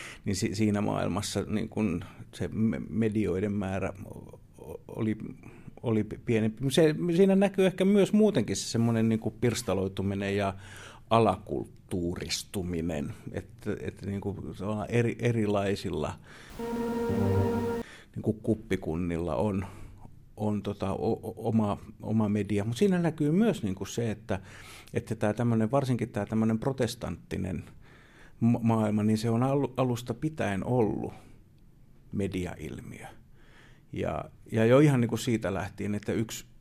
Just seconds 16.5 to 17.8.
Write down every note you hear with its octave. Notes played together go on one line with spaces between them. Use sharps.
A#3
A#3
A#3
G2
A#3
A#3
A#3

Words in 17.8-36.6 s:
niin kuin kuppikunnilla on, on tota, o, oma, oma media, mutta siinä näkyy myös niin kuin se, että, että tämä tämmöinen, varsinkin tämä tämmöinen protestanttinen maailma, niin se on alusta pitäen ollut mediailmiö. Ja, ja jo ihan niin kuin siitä lähtien, että yksi